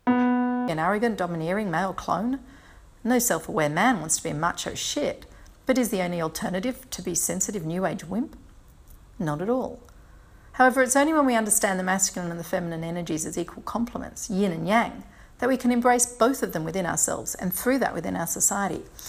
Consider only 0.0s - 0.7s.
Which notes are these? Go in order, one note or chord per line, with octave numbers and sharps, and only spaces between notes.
B3